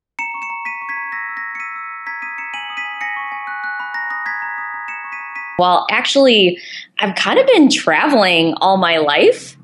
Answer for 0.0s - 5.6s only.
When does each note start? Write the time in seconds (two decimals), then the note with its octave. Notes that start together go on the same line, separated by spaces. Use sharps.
0.19 A#5 C#7 E7
0.34 C#6
0.42 C#7 E7
0.50 A#5
0.65 A#5 B6 D#7
0.82 C#6
0.89 G#6 B6
0.97 A#5
1.12 E6 A#6
1.29 E6
1.37 A#6
1.44 A#5
1.55 C#7
1.59 E6 B6 D#7
1.76 E6
1.91 A#5
2.07 A#5 G#6 B6
2.22 D#6 B6 D#7
2.38 A#5 C#7 E7
2.54 G#5 D#7 F#7
2.70 D#6
2.77 B6 D#7
2.85 G#5
3.01 G#5 A#6 C#7
3.16 C#6
3.32 G#5
3.47 F#6
3.64 F#6
3.80 B5
3.94 A#5 A#6
4.10 D#6 A#6
4.26 A#5 G#6 B6
4.42 A#5
4.58 D#6
4.74 A#5
4.88 A#5 C#7 E7
5.04 C#6
5.12 B6 D#7
5.20 A#5
5.35 A#5 B6 D#7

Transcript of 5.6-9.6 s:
Well, actually, I've kind of been traveling all my life.